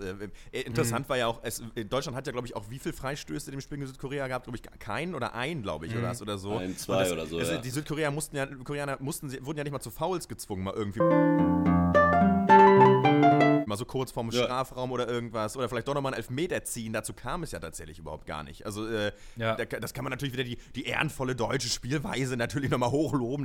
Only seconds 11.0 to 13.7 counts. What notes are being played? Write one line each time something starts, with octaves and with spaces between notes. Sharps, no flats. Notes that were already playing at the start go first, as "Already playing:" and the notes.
Already playing: E3 C5
D4
F2
F2
F2 D5
F5
G3
G3 A5
A5
B5
C3 A5
B5
D3 G5
F5
D3
E5